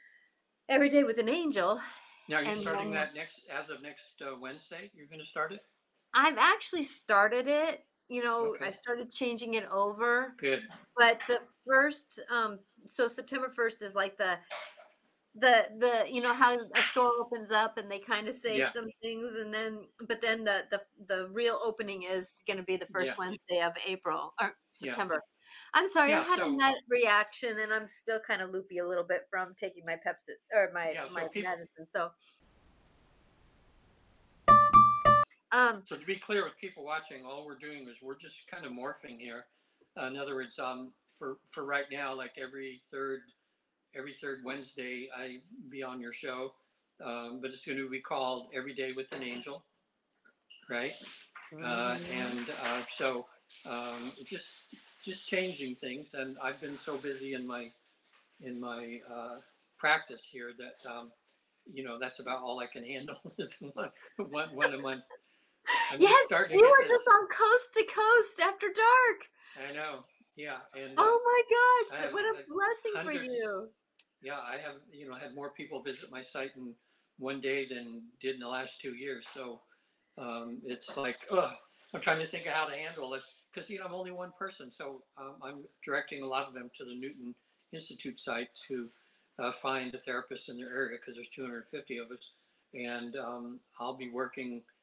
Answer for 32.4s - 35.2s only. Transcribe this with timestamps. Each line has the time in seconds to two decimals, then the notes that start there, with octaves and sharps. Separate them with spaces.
34.48 D5
34.74 D6
35.05 D5